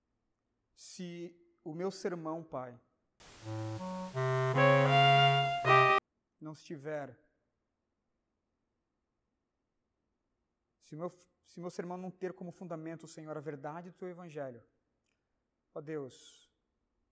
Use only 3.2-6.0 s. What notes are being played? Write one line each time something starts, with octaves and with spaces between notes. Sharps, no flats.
A2
F#3
C3
C#3 C4 C#5
F5
C3 G4 D#5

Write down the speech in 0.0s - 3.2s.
se o meu sermão, Pai,